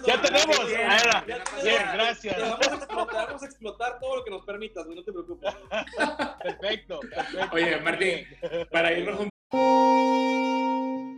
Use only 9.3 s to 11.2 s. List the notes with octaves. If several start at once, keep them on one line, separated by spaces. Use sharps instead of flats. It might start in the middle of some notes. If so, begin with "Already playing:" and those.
C4 A#4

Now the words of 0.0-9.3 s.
dos. Ya tenemos. Ahora, ya bien, gracias. Vamos, a explotar, vamos a explotar todo lo que nos permitas, no te preocupes. Perfecto, perfecto. Oye, Martín, para irnos un